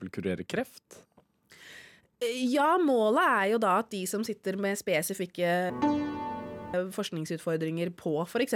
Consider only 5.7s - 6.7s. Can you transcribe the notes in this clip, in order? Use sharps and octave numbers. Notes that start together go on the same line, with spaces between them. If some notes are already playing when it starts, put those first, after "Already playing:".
Already playing: B2 C#6
D4